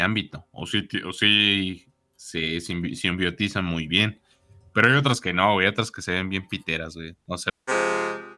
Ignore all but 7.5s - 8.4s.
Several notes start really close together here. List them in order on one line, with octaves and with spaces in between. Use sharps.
C3 G#3 F3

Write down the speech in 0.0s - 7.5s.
ámbito. O sí, o sí se simbi- simbiotizan muy bien. Pero hay otras que no, güey. Otras que se ven bien piteras, güey. O se